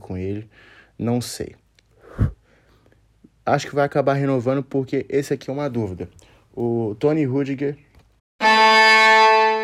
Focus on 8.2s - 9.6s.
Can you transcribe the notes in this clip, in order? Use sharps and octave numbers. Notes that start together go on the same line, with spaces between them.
A3 A4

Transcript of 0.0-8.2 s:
com ele, não sei. Acho que vai acabar renovando porque esse aqui é uma dúvida. O Tony Rudiger